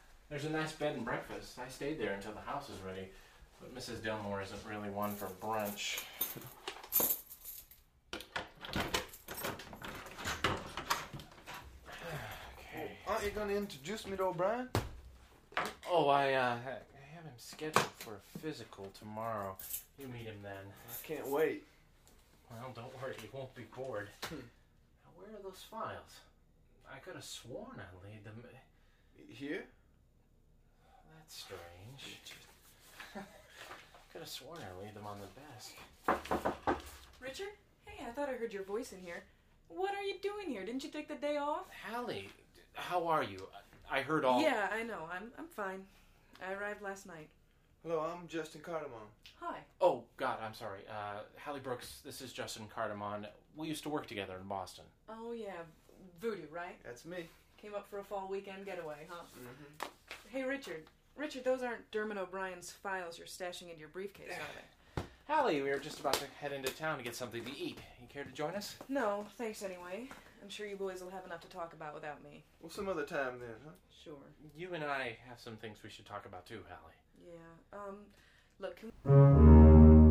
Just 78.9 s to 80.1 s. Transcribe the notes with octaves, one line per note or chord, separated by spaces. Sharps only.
C#3
D#2